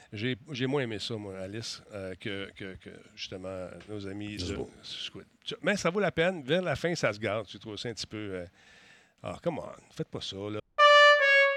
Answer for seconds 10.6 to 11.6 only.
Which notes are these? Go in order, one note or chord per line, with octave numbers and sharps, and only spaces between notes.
D5
C#5